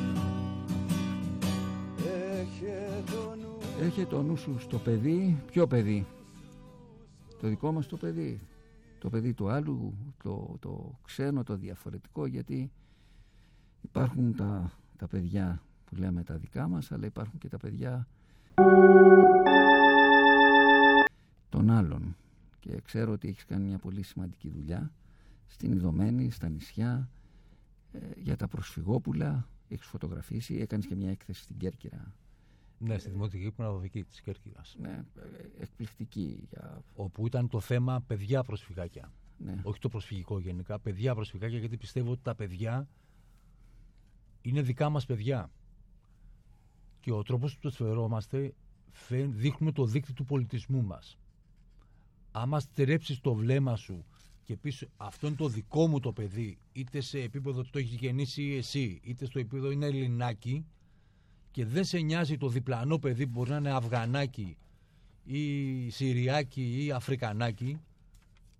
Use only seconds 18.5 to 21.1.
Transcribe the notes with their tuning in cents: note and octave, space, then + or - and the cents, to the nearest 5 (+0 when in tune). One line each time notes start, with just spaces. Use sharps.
G3 -20 F#4 +0
C#4 +20 G#4 +0 A5 +0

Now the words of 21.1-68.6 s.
των άλλων. Και ξέρω ότι έχεις κάνει μια πολύ σημαντική δουλειά στην Ιδωμένη, στα νησιά, ε, για τα προσφυγόπουλα, έχεις φωτογραφίσει, έκανες και μια έκθεση στην Κέρκυρα. Ναι, στη Δημοτική Παραδοχή της Κέρκυρας. Ναι, ε, εκπληκτική για... Όπου ήταν το θέμα παιδιά προσφυγάκια. Ναι. Όχι το προσφυγικό γενικά, παιδιά προσφυγάκια, γιατί πιστεύω ότι τα παιδιά είναι δικά μας παιδιά. Και ο τρόπος που τους φερόμαστε φε- δείχνουμε το δίκτυο του πολιτισμού μας. Άμα στερέψεις το βλέμμα σου και πεις αυτό είναι το δικό μου το παιδί, είτε σε επίπεδο ότι το έχεις γεννήσει εσύ, είτε στο επίπεδο είναι Ελληνάκι και δεν σε νοιάζει το διπλανό παιδί που μπορεί να είναι Αφγανάκι ή Συριάκι ή Αφρικανάκι,